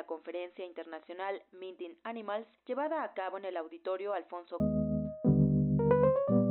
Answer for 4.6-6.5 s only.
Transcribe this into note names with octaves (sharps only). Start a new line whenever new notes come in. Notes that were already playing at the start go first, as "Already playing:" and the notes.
Already playing: D#2 D#3 G#3 B3 D#5
D#2 D3 G3 B3
A#4
B4
C5
C#5
A#2 G3 B3 D5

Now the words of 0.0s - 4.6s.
conferencia internacional Minting Animals, llevada a cabo en el auditorio Alfonso